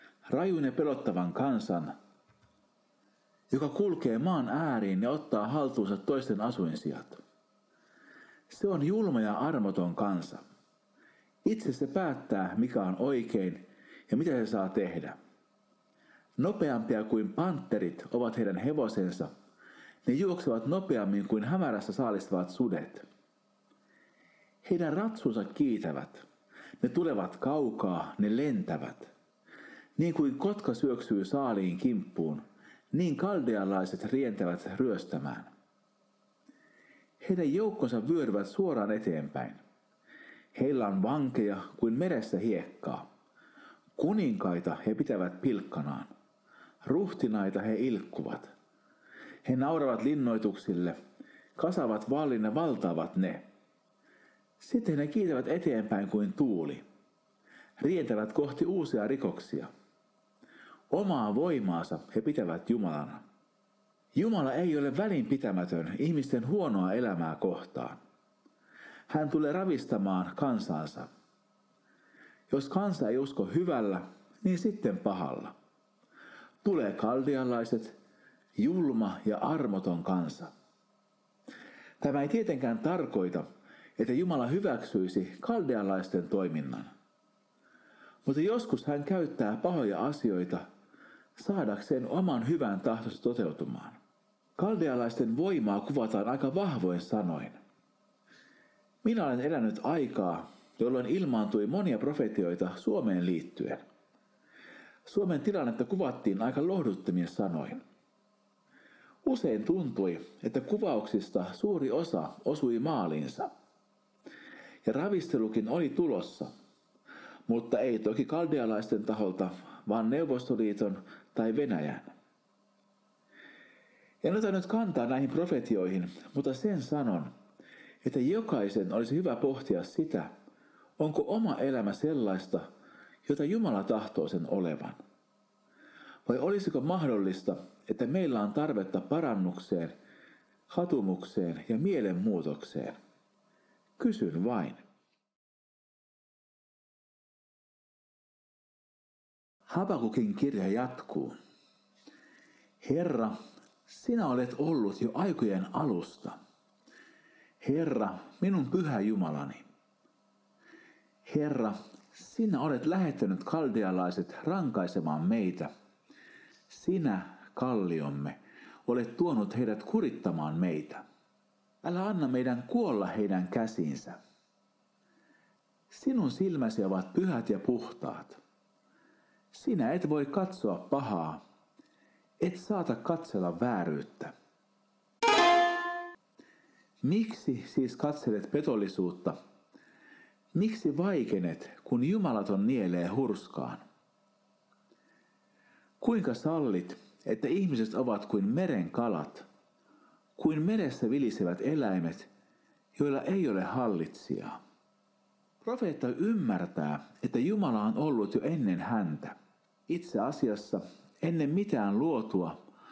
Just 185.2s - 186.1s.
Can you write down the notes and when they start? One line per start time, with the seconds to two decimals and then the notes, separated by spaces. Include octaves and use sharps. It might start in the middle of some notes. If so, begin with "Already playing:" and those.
185.23 A#4
185.28 G#4
185.33 E5
185.38 F4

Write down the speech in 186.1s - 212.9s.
Miksi siis katselet petollisuutta? Miksi vaikenet, kun jumalaton nielee hurskaan? Kuinka sallit, että ihmiset ovat kuin meren kalat, kuin meressä vilisevät eläimet, joilla ei ole hallitsijaa? Profeetta ymmärtää, että Jumala on ollut jo ennen häntä. Itse asiassa ennen mitään luotua